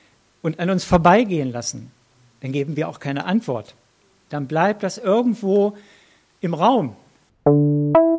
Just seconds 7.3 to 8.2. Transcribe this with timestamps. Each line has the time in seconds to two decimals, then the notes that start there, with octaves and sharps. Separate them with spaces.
7.46 D3
7.95 E4